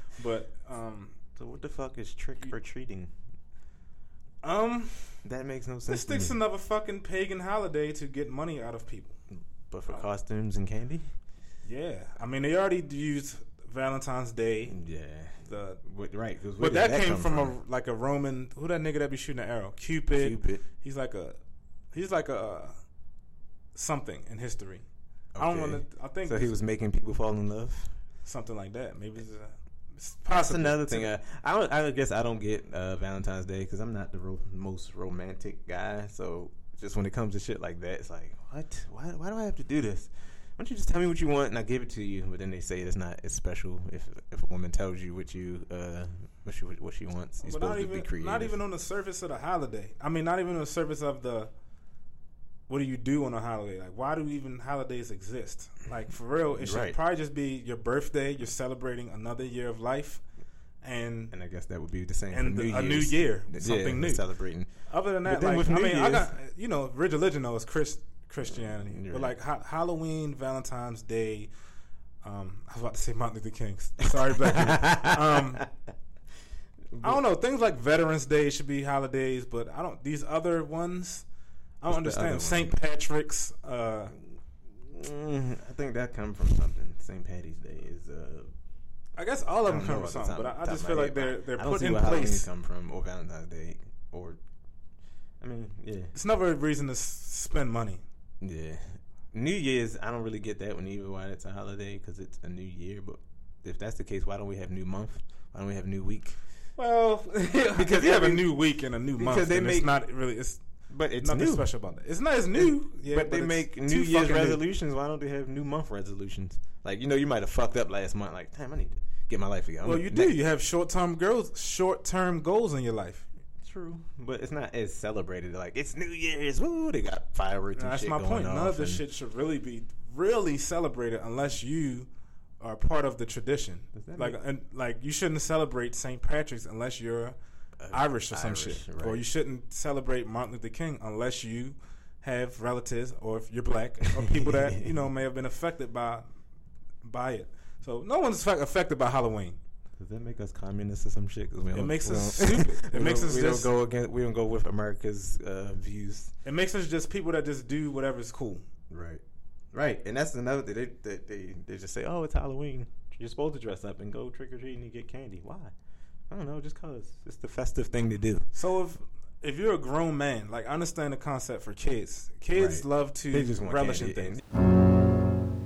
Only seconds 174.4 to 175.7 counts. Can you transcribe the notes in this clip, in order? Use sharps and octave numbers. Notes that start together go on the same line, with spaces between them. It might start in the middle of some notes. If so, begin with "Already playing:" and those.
A#1 F#2